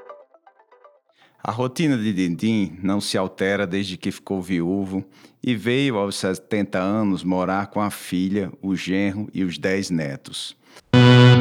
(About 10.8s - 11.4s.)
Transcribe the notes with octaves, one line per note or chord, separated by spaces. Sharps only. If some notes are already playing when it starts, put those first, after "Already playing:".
B2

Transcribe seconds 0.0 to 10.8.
A rotina de Dindim não se altera desde que ficou viúvo e veio aos 70 anos morar com a filha, o genro e os dez netos.